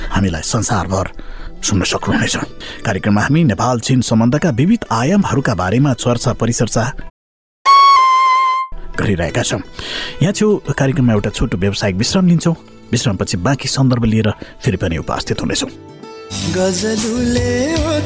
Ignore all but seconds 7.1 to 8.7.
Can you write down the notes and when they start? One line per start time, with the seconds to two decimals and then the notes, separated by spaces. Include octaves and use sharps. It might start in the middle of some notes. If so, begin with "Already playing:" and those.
7.66 C#6
7.96 C6